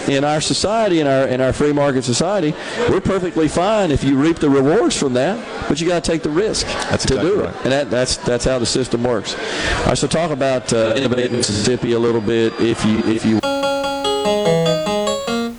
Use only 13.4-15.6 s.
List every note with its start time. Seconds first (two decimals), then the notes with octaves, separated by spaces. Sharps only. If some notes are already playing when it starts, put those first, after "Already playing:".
13.43 C#4
13.63 C#4
13.84 C#4
14.05 G#4
14.25 G#3
14.45 E3
14.66 D#4
14.86 G#3
15.07 C#5
15.28 A#3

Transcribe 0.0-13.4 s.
in our society, in our in our free market society, we're perfectly fine if you reap the rewards from that, but you got to take the risk That's to exactly do it, right. and that, that's that's how the system works. All right, so talk about uh, Innovate Mississippi a little bit, if you if you